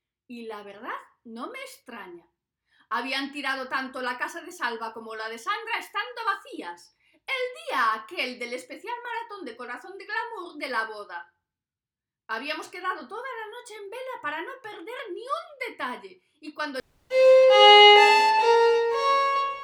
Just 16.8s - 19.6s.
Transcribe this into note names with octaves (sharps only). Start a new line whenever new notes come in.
C5
G#4
A5
A#4
C#5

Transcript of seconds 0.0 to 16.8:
Y la verdad no me extraña. Habían tirado tanto la casa de Salva como la de Sandra estando vacías. El día aquel del especial maratón de corazón de glamour de la boda. Habíamos quedado toda la noche en vela para no perder ni un detalle, y cuando